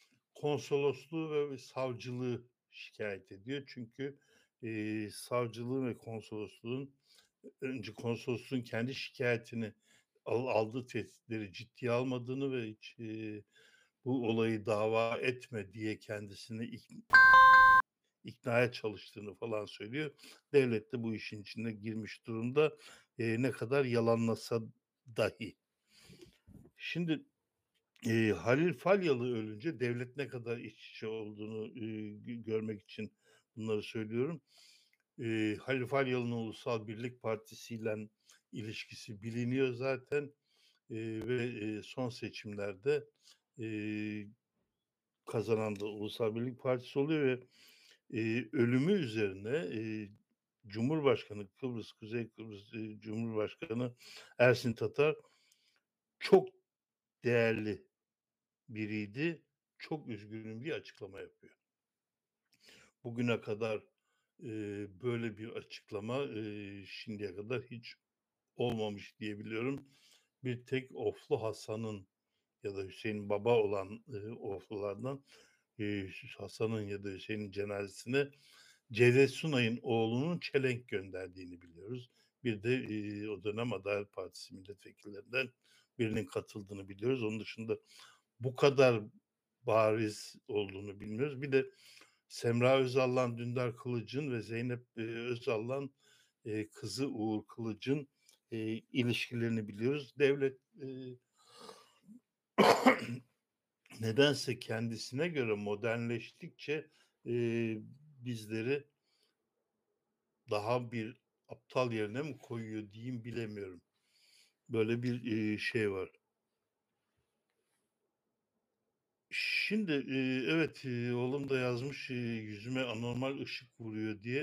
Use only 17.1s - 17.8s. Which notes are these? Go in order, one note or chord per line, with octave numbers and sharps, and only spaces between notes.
C6 G6
C6
G6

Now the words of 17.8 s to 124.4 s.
iknaya çalıştığını falan söylüyor. Devlet de bu işin içine girmiş durumda. E, ne kadar yalanlasa dahi. Şimdi e, Halil Falyalı ölünce devlet ne kadar iç içe olduğunu e, görmek için bunları söylüyorum. E, Halil Falyalı'nın Ulusal Birlik Partisi ile ilişkisi biliniyor zaten e, ve e, son seçimlerde e, kazanan da Ulusal Birlik Partisi oluyor ve e, ölümü üzerine e, Cumhurbaşkanı Kıbrıs Kuzey Kıbrıs e, Cumhurbaşkanı Ersin Tatar çok değerli biriydi. Çok üzgünüm diye açıklama yapıyor. Bugüne kadar e, böyle bir açıklama e, şimdiye kadar hiç olmamış diyebiliyorum. Bir tek Oflu Hasan'ın ya da Hüseyin Baba olan e, Oflulardan e, Hasan'ın ya da Hüseyin'in cenazesine Cevdet Sunay'ın oğlunun çelenk gönderdiğini biliyoruz. Bir de e, o dönem Adalet Partisi milletvekillerinden birinin katıldığını biliyoruz. Onun dışında bu kadar bariz olduğunu bilmiyoruz. Bir de Semra Özal'lan Dündar Kılıç'ın ve Zeynep e, Özal'lan e, kızı Uğur Kılıç'ın e, ilişkilerini biliyoruz. Devlet e, nedense kendisine göre modernleştikçe e, bizleri daha bir aptal yerine mi koyuyor diyeyim bilemiyorum. Böyle bir e, şey var. Şimdi e, evet e, oğlum da yazmış e, yüzüme anormal ışık vuruyor diye.